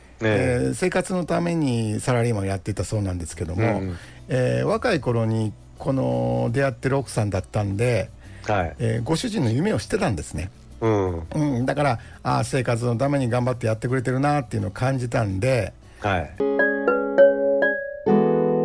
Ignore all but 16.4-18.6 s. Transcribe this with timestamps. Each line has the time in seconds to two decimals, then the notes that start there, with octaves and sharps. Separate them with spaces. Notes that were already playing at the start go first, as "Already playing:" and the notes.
Already playing: G#3 C#4 G#4
16.59 D5
16.88 B4
17.18 C#5
17.62 D5
18.06 E3 G#3 B3 F#4 A4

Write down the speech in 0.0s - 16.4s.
え。ー生活のためにサラリーマンをやっていたそうなんですけども、うんえー若い頃にこの出会ってる奥さんだったんで、はい。えーご主人の夢をしてたんですね、うん。うん、だからあー生活のために頑張ってやってくれてるなっていうのを感じたんではい。